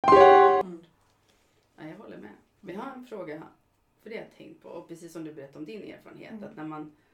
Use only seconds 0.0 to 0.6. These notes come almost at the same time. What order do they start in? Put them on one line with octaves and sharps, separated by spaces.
G5 C6 G4 C#5 F#5